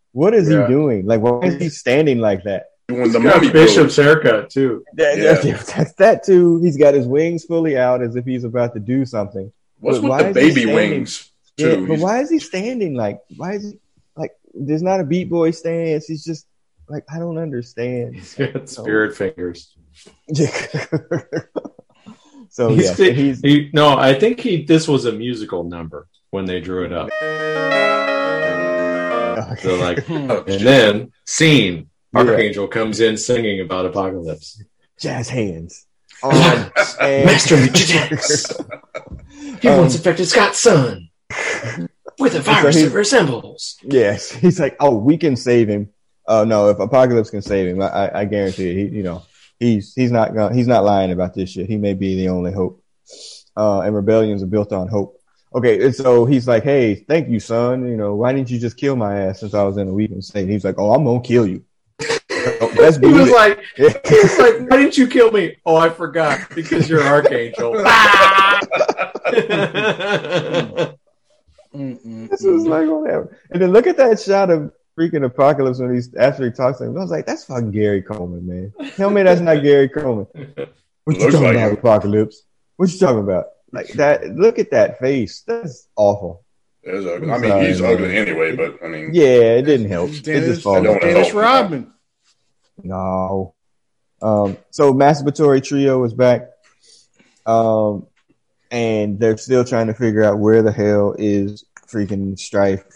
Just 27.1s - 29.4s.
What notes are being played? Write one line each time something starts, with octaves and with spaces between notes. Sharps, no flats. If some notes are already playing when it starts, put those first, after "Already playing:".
Already playing: D#5
D#3
D#3
C#4
G#3 E5
C#4
C#4 D#5
D#3
F2 D#5
F3
F2
F3
A#3 D5